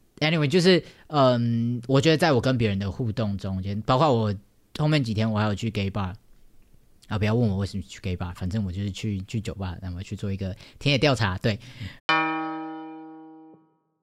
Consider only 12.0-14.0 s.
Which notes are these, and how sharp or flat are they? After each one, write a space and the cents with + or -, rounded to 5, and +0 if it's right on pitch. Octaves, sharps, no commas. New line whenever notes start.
D#3 +35 D5 +35